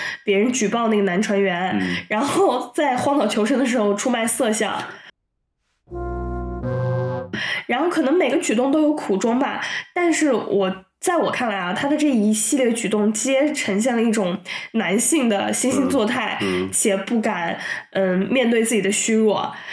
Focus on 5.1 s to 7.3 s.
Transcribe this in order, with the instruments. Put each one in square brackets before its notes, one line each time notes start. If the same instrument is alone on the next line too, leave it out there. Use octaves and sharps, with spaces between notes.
[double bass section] B1 F#3 [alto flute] F4
[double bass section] G2 F3 [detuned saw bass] B2 [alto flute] C5